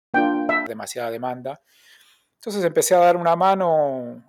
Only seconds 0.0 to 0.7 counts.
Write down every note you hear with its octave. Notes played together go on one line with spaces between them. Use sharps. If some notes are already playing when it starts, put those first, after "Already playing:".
A#3 D4 F4 G5
E5